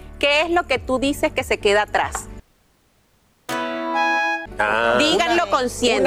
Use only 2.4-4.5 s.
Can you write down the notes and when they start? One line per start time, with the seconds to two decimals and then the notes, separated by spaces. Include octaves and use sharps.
3.49 B3 C#4 E4 B4
3.95 G#5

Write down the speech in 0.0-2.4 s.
qué es lo que tú dices que se queda atrás.